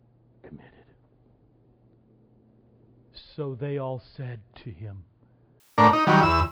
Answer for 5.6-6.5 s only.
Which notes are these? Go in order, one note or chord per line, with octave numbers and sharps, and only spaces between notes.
A2 D4 A#4
D#4
D#3 F#3 G3
E2 E6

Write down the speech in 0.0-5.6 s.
committed. So they all said to him,